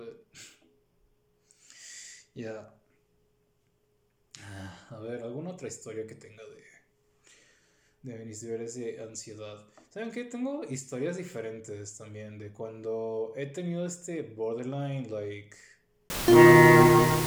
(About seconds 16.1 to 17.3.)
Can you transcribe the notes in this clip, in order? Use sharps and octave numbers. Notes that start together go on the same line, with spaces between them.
B2 D#3 F4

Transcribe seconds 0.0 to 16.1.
it. yeah. A ver, alguna otra historia que tenga de de mis niveles de ansiedad. ¿Saben qué? Tengo historias diferentes también de cuando he tenido este borderline, like,